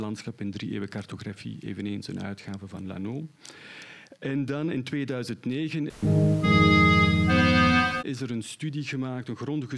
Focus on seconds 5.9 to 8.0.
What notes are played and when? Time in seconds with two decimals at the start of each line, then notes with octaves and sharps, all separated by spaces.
6.02 G#2 D#3 G#3
6.43 F2 G#2 D#3 G#4
7.29 B3 C5